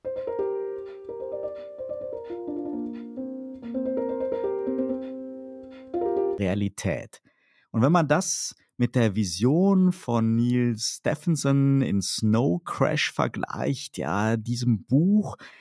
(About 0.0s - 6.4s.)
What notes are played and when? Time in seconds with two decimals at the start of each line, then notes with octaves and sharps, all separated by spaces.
0.05 C5
0.16 C5
0.27 A#4
0.39 G4
1.09 A#4
1.20 C5
1.32 D5
1.43 D5
1.78 C5
1.89 D5
2.01 C5
2.13 A#4
2.30 F4
2.47 D4
2.56 F4
2.65 D4
2.73 A#3
3.17 C4
3.62 A#3
3.74 C4
3.85 C5
3.97 A#4
4.09 C5
4.20 C5
4.32 A#4
4.44 G4
4.67 C4
4.78 C4
4.89 C4
5.94 F4
6.01 A#4
6.05 G4
6.16 G4